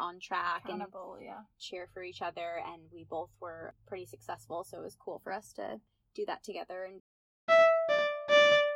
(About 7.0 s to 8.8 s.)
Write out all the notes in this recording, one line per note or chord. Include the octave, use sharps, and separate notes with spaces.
E5
D5
D5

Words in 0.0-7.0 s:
on track and yeah. cheer for each other and we both were pretty successful so it was cool for us to do that together and